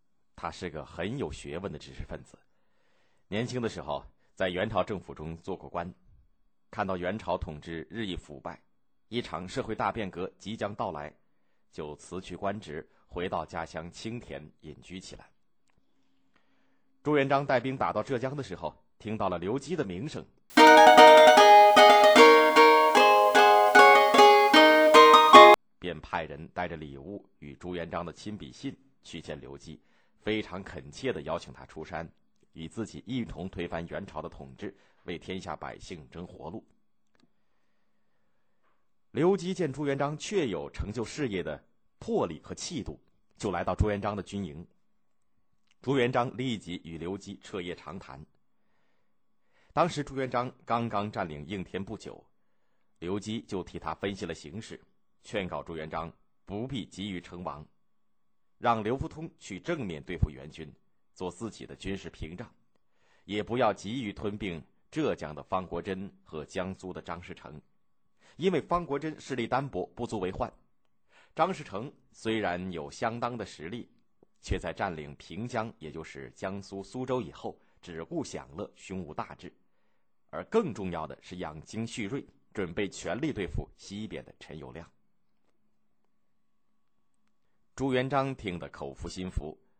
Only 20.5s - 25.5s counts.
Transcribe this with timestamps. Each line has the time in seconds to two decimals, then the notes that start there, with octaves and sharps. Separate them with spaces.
20.57 D#4 A#4 D#5 F5
20.67 F#5
20.77 G#5
20.87 F#5
20.98 D#4 A#4 D#5 F#5
21.07 F5
21.17 F5
21.27 F#5
21.37 G#4 D#5 G#5
21.76 G#4 D#5 F#5
21.90 F5
22.04 D#5
22.16 D#4 A#4 C#5 F5
22.56 D#4 A#4 C#5
22.95 G#4 C5 D#5
23.35 G#4 C5 D#5 F#5
23.75 G#4 C#5 F#5
23.95 D#5
24.14 G#4 C#5 F5
24.54 D#4 A#4 D#5
24.94 D#4 A#4 D#5 C6
25.14 D#6
25.33 F4 G#4 D#5 C#6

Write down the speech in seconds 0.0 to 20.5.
他是个很有学问的知识分子。年轻的时候在元朝政府中做过官，看到元朝统治日益腐败，一场社会大变革即将到来，就辞去官职，回到家乡青田隐居起来。朱元璋带兵打到浙江的时候，听到了刘基的名声，